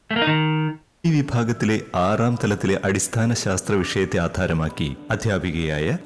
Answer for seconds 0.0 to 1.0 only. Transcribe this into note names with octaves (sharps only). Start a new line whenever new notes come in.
A3
A#3
D#4
D#3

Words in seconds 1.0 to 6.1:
വിഭാഗത്തിലെ ആറാം തലത്തിലെ അടിസ്ഥാന ശാസ്ത്ര വിഷയത്തെ ആധാരമാക്കി അധ്യാപികയായ